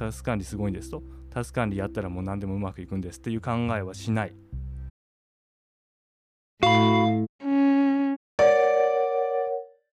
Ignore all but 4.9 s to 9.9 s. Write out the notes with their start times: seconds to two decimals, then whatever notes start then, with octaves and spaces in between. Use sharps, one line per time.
6.63 A2 F#4 F5 B5
7.45 C#4
8.39 A#4 C#5 D5 F#5